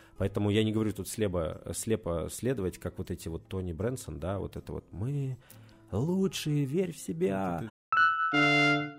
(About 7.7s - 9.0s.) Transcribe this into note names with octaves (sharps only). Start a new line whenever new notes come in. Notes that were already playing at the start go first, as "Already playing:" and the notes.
E6 F#6
D3 F5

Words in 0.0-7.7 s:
Поэтому я не говорю тут слепо, слепо следовать, как вот эти вот Тони Брэнсон, да, вот это вот мы лучшие, верь в себя.